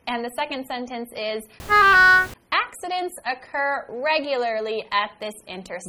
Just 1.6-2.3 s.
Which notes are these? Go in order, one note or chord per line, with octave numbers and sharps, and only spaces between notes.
G#4
G4
F#4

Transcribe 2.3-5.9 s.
accidents occur regularly at this intersection.